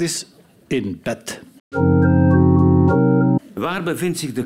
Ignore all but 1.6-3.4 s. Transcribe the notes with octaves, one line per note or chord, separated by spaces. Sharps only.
F#2 C#3 F3 C4 D#4 A#4
C5
F#4
F#4
C3 F#3 C4 D#4 A#4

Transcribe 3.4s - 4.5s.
Waar bevindt zich de